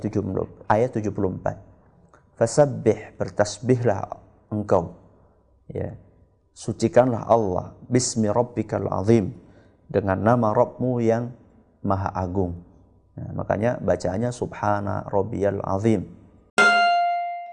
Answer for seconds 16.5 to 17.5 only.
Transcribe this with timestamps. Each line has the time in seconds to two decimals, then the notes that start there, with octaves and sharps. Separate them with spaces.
16.58 F5